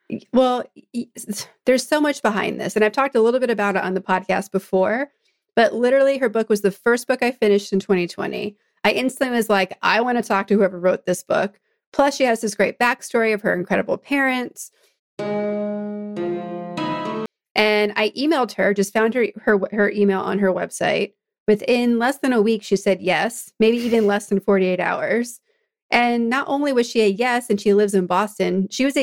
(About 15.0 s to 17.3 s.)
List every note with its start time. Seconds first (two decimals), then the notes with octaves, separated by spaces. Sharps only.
15.19 G#3
16.16 F3
16.77 D#4 E5 G#5 B5
17.05 A3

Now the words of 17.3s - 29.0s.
And I emailed her, just found her her her email on her website. Within less than a week, she said yes, maybe even less than 48 hours. And not only was she a yes, and she lives in Boston, she was a